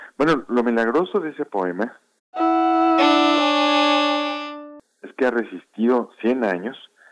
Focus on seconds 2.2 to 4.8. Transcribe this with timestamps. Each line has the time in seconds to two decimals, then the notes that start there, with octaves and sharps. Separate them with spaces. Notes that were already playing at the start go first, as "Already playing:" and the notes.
2.36 E4 F#5
2.99 D4
3.37 C#5 G#5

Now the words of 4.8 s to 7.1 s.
es que ha resistido 100 años